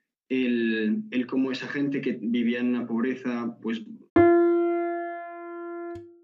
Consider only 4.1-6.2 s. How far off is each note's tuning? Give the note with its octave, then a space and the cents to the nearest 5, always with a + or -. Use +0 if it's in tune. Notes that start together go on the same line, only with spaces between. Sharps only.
F4 -30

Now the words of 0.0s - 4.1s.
el, el cómo esa gente que vivía en una pobreza pues